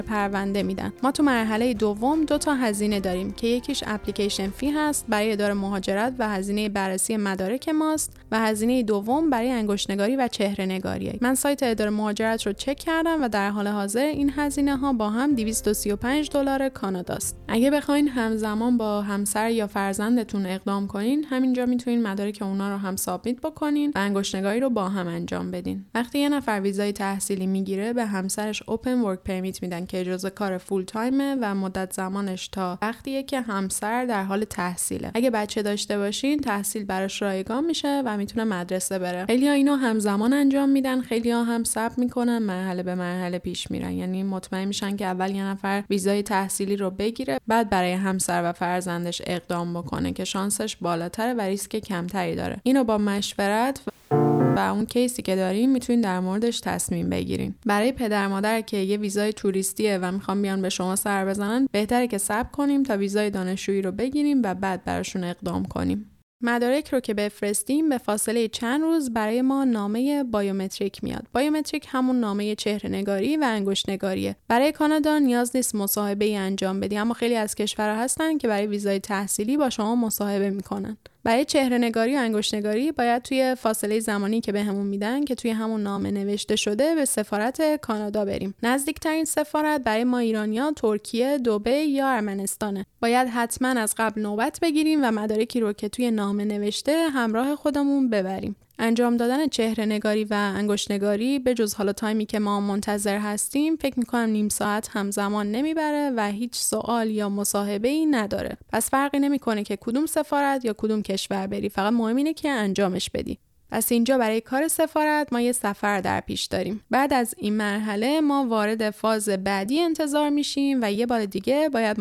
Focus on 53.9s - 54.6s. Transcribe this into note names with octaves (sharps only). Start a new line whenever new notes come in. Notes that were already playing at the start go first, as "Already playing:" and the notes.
A#2 D3
C3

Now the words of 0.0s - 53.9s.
پرونده میدن. ما تو مرحله دوم دو تا هزینه داریم که یکیش اپلیکیشن فی هست برای اداره مهاجرت و هزینه بررسی مدارک ماست و هزینه دوم برای انگشتنگاری و چهره نگاریه من سایت اداره مهاجرت رو چک کردم و در حال حاضر این هزینه ها با هم 235 دلار کاناداست. اگه بخواین همزمان با همسر یا فرزندتون اقدام کنین همینجا می‌تونین مدارک که اونا رو هم سابمیت بکنین و انگشتنگاری رو با هم انجام بدین. وقتی یه نفر ویزای تحصیلی می‌گیره به همسرش اوپن ورک پرمیت میدن که اجازه کار فول تایمه و مدت زمانش تا وقتیه که همسر در حال تحصیله. اگه بچه داشته باشین تحصیل براش رایگان میشه و می‌تونه مدرسه بره. خیلی اینو همزمان انجام میدن خیلی ها هم ثبت می‌کنن مرحله به مرحله پیش میرن. یعنی مطمئن میشن که اول یه نفر ویزای تحصیلی رو بگیره بعد برای همسر و فرزندش اقدام بکنه که شانسش بالاتره و ریسک کمتر کمتری داره اینو با مشورت و